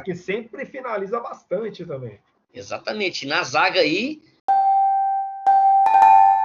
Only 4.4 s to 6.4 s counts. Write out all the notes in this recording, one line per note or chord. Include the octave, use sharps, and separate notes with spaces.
G5
G5
A5
G5
A5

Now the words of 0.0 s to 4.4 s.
que sempre finaliza bastante também. Exatamente. Na zaga aí,